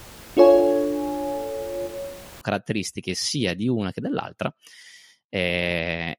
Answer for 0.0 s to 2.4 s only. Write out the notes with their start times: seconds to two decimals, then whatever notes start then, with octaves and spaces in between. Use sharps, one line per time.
0.37 D4 F4 A4 C#5 G#5